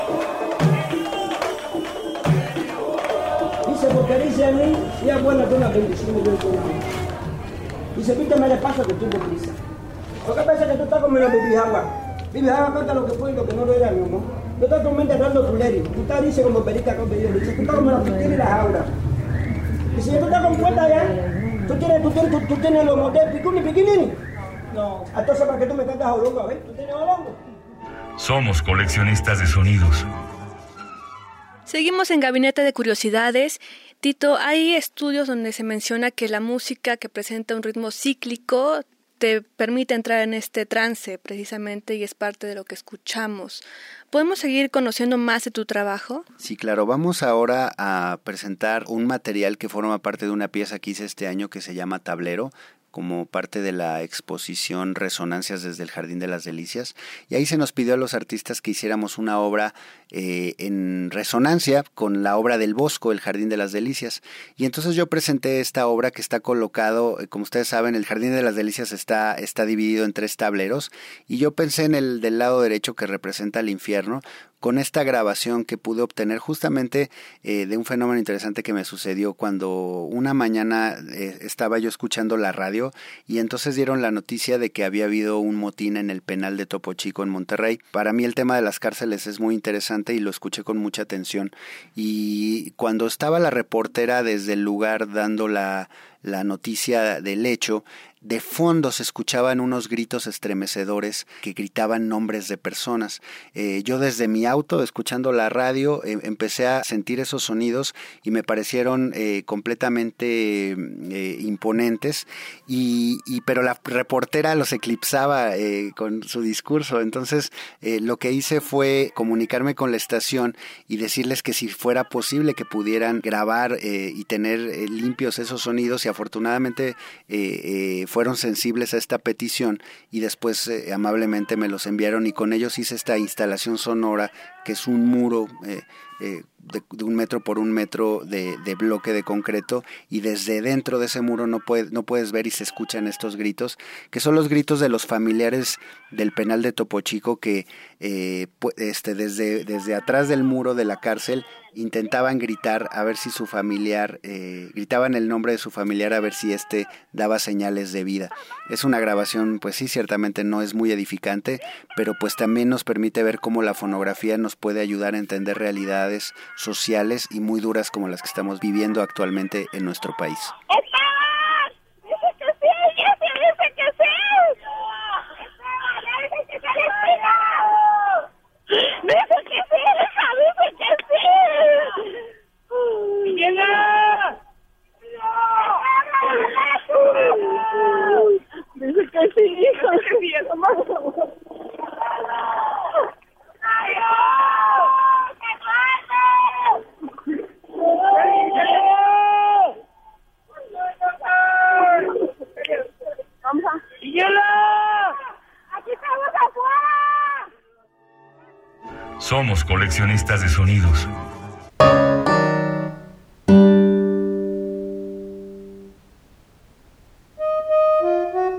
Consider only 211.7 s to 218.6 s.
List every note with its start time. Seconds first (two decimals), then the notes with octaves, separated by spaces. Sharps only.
211.80 C#2 C#3 D4 C#5 D#5
212.26 D#3 F#3 D4
213.48 G3 D4
217.40 D#5
217.70 D#5
218.02 F4
218.33 F#4